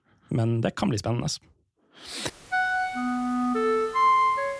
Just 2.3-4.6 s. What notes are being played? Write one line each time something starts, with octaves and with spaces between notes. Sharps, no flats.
F#5
B3
A4
C6
C#5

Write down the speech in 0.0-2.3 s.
Men det kan bli spennende.